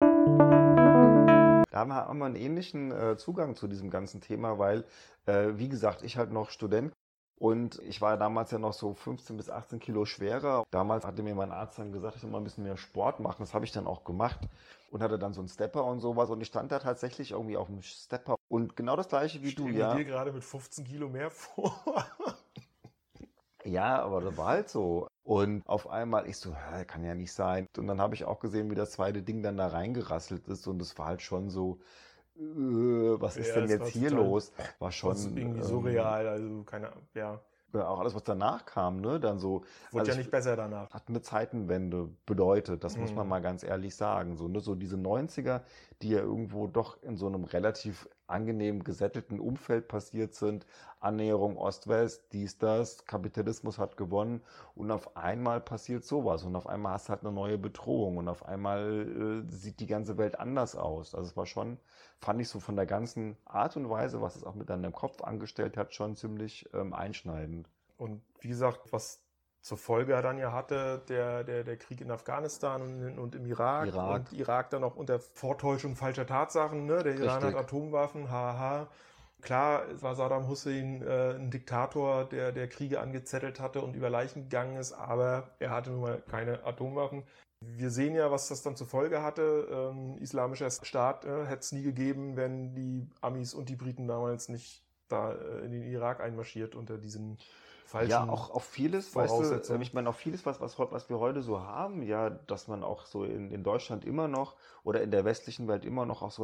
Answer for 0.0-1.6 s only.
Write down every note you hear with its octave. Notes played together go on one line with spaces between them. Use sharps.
D4 E4
D3
D4
E4
B3 E4
D4
B3
A3
D4
E4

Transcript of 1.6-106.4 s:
Da haben wir, haben wir einen ähnlichen äh, Zugang zu diesem ganzen Thema, weil, äh, wie gesagt, ich halt noch Student und ich war damals ja noch so 15 bis 18 Kilo schwerer. Damals hatte mir mein Arzt dann gesagt, ich soll mal ein bisschen mehr Sport machen. Das habe ich dann auch gemacht und hatte dann so einen Stepper und sowas. Und ich stand da tatsächlich irgendwie auf dem Stepper. Und genau das gleiche wie Stell du, ja. dir gerade mit 15 Kilo mehr vor. Ja, aber das war halt so. Und auf einmal, ich so, kann ja nicht sein. Und dann habe ich auch gesehen, wie das zweite Ding dann da reingerasselt ist. Und es war halt schon so, was ist Ja, denn jetzt hier total- los? War schon Das ist irgendwie ähm, surreal, also keine Ahnung, ja. Ja, auch alles, was danach kam, ne? Dann so. Wurde also ja ich- nicht besser danach. hat eine Zeitenwende bedeutet, das muss Mhm. man mal ganz ehrlich sagen. So, ne, so diese 90er, die ja irgendwo doch in so einem relativ angenehm gesättelten Umfeld passiert sind. Annäherung Ost-West, dies, das, Kapitalismus hat gewonnen und auf einmal passiert sowas und auf einmal hast du halt eine neue Bedrohung und auf einmal äh, sieht die ganze Welt anders aus. Also es war schon, fand ich so von der ganzen Art und Weise, was es auch mit deinem Kopf angestellt hat, schon ziemlich ähm, einschneidend. Und wie gesagt, was zur Folge er dann ja hatte, der, der, der Krieg in Afghanistan und, und im Irak, Irak. und Irak dann auch unter Vortäuschung falscher Tatsachen, ne? Der Iran Richtig. hat Atomwaffen, haha. Klar, es war Saddam Hussein äh, ein Diktator, der, der Kriege angezettelt hatte und über Leichen gegangen ist, aber er hatte nun mal keine Atomwaffen. Wir sehen ja, was das dann zur Folge hatte. Ähm, islamischer Staat äh, hätte es nie gegeben, wenn die Amis und die Briten damals nicht da äh, in den Irak einmarschiert unter diesen falschen Ja, auch auf vieles, weißt du, Voraussetzungen. ich meine, auf vieles, was, was, was wir heute so haben, ja, dass man auch so in, in Deutschland immer noch oder in der westlichen Welt immer noch auch so